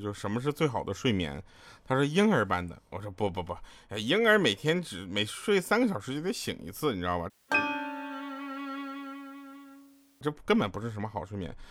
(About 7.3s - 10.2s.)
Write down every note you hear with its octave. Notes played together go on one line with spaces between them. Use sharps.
C#4 D4 G6 D#7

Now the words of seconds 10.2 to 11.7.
这根本不是什么好睡眠。